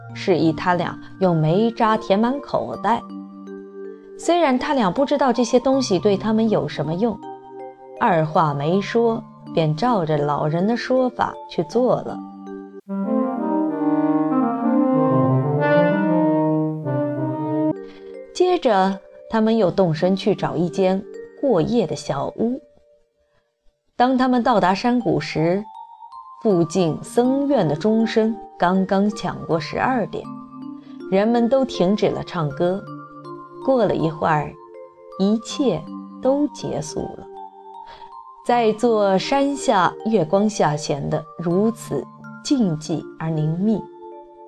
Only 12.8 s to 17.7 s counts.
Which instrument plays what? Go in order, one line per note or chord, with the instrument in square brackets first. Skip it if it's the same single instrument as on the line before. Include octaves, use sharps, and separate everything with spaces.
[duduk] G3
[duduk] A3 [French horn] C4
[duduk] A#3
[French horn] G3 [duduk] D#4
[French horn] D#3 [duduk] D4
[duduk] C4
A#3
A#3
[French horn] C4 [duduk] D4
[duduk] D#3
C3
A#2
C3
D3
[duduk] D#3 [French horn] D4
[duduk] F3
[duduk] G3 [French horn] D#4
[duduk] F3
D#3
[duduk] C3 [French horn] D4
[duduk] C3 [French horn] D#4
[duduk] C3
D3
D3